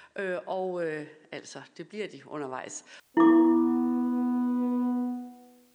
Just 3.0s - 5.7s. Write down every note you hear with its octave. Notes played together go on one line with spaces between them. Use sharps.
B3 E4 D6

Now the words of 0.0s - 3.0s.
Øh, og altså, det bliver de undervejs.